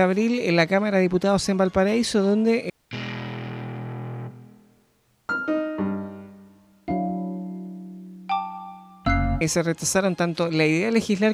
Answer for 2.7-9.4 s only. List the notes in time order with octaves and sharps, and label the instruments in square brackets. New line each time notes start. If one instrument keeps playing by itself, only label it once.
[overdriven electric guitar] B2 G#3
[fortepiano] F6
D#4
G2
[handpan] F#3 D4 E4 [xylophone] F5
[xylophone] G5 A5 D6
[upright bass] F1 [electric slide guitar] C#3 A#3 F5 [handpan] C#4 [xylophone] E6 F#6 C7